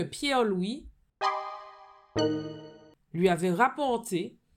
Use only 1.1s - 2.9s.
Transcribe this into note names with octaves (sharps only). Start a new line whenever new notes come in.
G4 D#5 G#5 B5 C6 D6
A2 D#3 D#4 F#6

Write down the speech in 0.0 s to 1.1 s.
Pierre-Louis